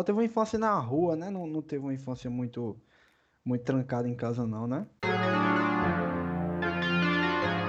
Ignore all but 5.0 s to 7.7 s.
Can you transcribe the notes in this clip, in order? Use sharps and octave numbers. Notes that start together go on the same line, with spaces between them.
A2 F#3 G#4
F#4
D4
F4
D4
F2 D3 F3
F2 F3 F4
F4
D4
F4
F#4
G#2 F3 G#4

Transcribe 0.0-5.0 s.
Teve uma infância na rua, né? Não, não teve uma infância muito, muito trancada em casa, não, né?